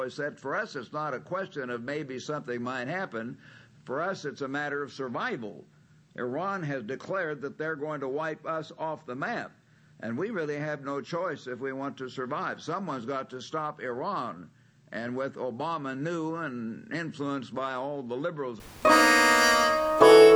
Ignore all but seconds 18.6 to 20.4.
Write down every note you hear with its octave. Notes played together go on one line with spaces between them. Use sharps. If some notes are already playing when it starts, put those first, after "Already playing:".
A#3 B3 D#4 C#5 D#5
E3 F#4 A4 C#5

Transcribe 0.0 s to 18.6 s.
he said, for us it's not a question of maybe something might happen. For us it's a matter of survival. Iran has declared that they're going to wipe us off the map. And we really have no choice if we want to survive. Someone's got to stop Iran. And with Obama new and influenced by all the liberals